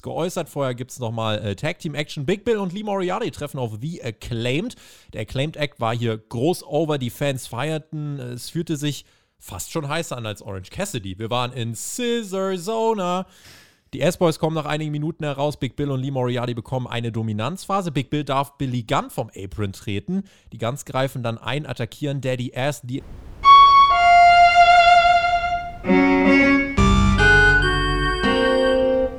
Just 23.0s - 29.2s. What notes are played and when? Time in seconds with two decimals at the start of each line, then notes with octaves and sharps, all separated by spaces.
23.44 C#6
23.92 F5
25.86 F#3 C#4
26.24 C#4 C#5
26.77 F#1 C2 G3 D6
27.18 D3 G#4 F#6 G6
27.62 F#4 G6
28.23 A#3 C4 D4